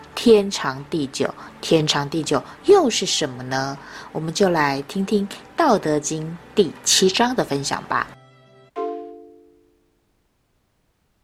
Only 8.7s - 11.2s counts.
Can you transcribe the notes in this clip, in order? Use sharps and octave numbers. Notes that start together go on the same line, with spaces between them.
D4 F4 G4 A4 F5 C6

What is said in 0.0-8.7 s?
天长地久？天长地久又是什么呢？我们就来听听《道德经》第七章的分享吧。